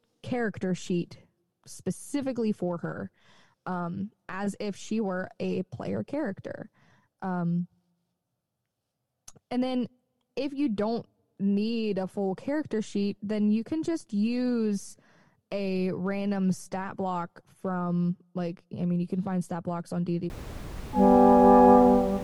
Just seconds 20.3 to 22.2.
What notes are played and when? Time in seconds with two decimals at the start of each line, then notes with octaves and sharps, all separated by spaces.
20.96 G3 B3 G#5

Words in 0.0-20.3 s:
character sheet specifically for her, um, as if she were a player character. Um, and then if you don't need a full character sheet, then you can just use a random stat block from like I mean you can find stat blocks on D&D